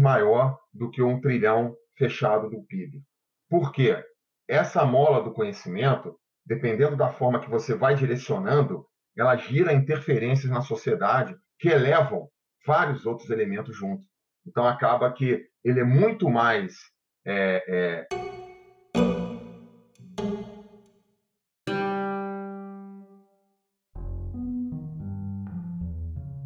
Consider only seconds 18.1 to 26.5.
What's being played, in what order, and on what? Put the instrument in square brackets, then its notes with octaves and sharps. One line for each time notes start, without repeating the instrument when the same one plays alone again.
[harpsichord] F#4
A#1 A#2 B4 D#6
G#3
[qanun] G3
[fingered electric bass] F1
B3
D#3
G2
F3
E2
C#3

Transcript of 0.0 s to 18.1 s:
maior do que um trilhão fechado do PIB. Por quê? Essa mola do conhecimento, dependendo da forma que você vai direcionando, ela gira interferências na sociedade que elevam vários outros elementos juntos. Então acaba que ele é muito mais é, é,